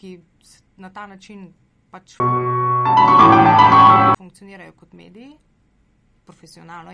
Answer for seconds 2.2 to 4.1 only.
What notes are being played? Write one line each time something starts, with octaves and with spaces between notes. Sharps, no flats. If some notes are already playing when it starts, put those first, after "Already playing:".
Already playing: B2 C#6
A5
B5
C#6
A2 E3 D6
G5
A5
B5
C#6
E6